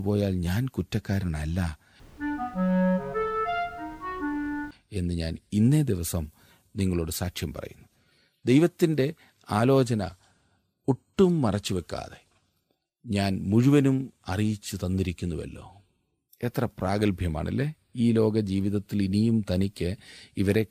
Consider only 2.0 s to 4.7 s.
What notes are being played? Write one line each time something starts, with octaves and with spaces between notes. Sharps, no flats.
D4
B3
F#3
C#3
A4
F5
D#4
F#4
D4